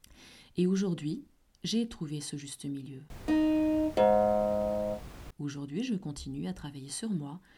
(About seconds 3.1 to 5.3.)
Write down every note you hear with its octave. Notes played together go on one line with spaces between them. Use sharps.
D#4
G#2